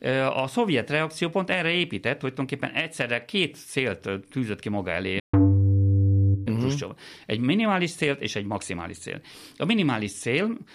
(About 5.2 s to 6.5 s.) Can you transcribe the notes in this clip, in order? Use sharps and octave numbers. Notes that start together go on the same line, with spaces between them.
G2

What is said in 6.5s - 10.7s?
uh-huh. Egy minimális célt és egy maximális cél. A minimális cél